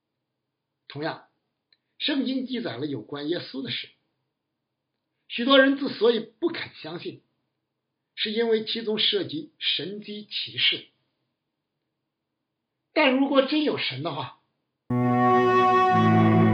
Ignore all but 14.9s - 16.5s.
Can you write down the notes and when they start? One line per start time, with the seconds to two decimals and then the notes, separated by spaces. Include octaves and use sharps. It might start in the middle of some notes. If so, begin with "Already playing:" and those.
Already playing: B2
15.04 F#4
15.90 A2 E3